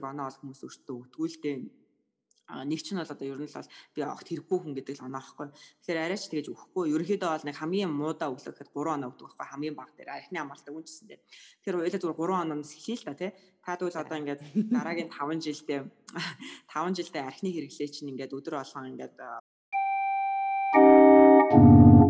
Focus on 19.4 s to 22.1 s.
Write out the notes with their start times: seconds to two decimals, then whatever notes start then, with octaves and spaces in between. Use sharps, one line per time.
19.73 G5
20.74 C#4 D#4 G4 D#5 F#5
21.52 F#2 A2 C#3 A#3 B3 D4